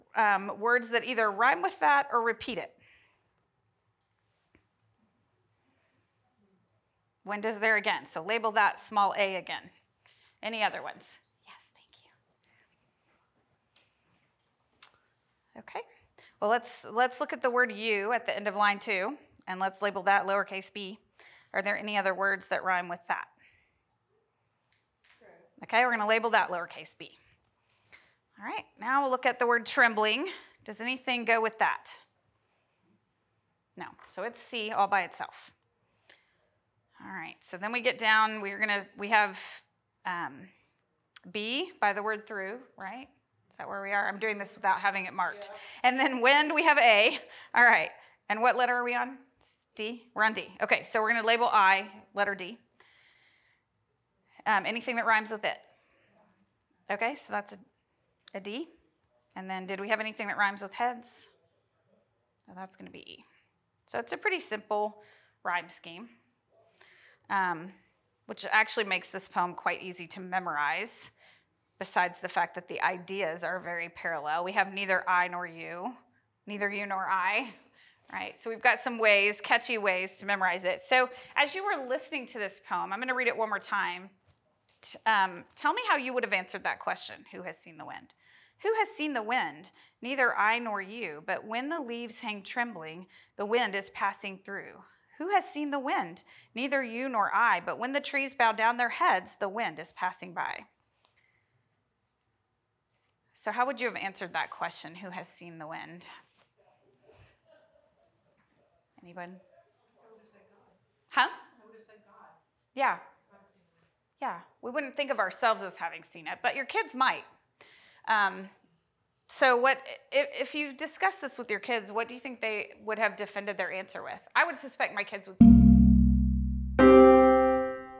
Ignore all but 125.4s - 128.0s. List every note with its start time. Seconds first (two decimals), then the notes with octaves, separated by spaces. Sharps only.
125.41 C2 G3 A#3
126.79 C4 G4